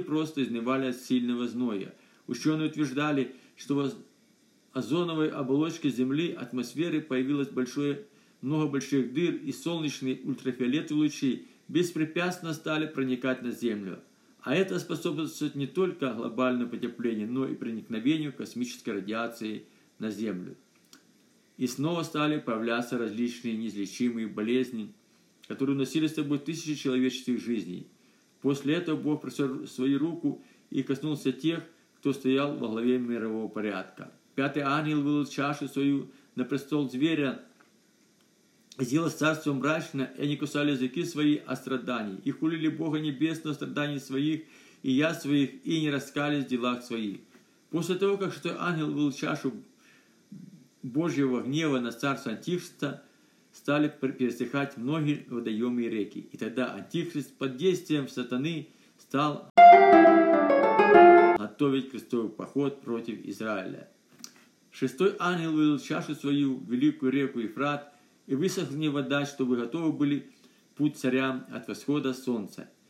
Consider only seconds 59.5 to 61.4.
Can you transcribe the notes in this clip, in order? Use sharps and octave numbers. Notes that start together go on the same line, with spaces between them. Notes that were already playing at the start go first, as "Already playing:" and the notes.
F5
G4
E4
E4
D4
C#5
A4
G#4
F4
A4